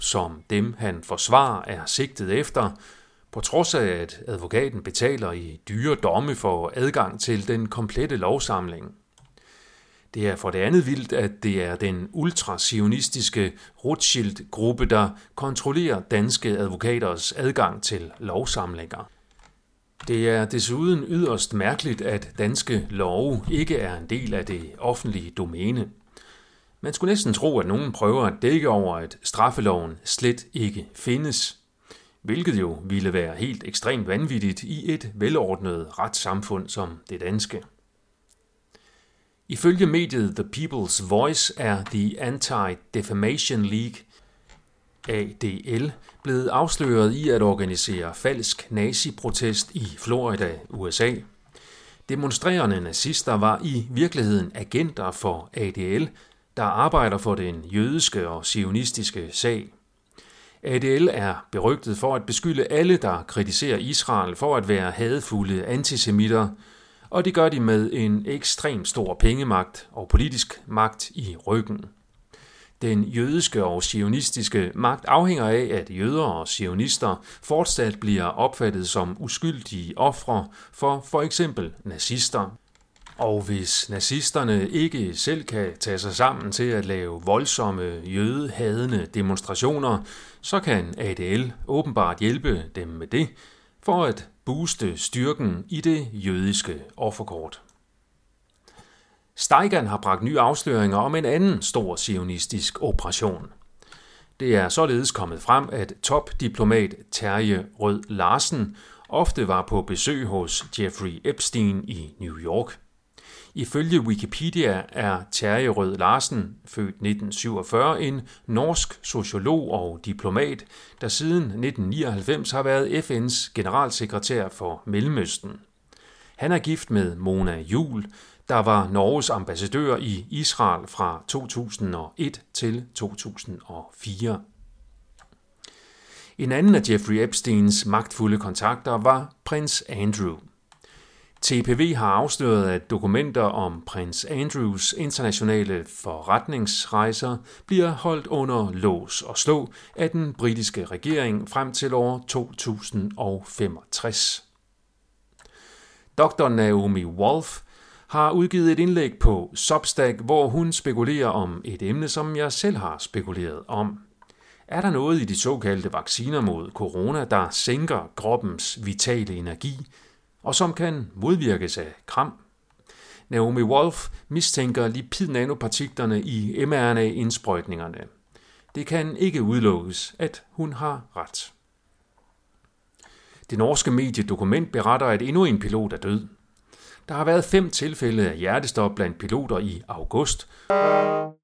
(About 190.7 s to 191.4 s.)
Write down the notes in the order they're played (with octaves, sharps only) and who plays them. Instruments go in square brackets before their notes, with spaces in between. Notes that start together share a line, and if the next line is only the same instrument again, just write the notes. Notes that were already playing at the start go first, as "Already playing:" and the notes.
Already playing: [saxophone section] G3 [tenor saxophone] G#3
[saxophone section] D#3